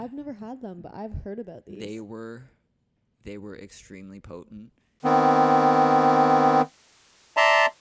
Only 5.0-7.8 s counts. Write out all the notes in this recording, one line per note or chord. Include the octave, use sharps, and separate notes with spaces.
D#3 B3 C4
D5 E5 A5 A#5 C6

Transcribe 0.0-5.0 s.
I've never had them, but I've heard about these. They were, they were extremely potent,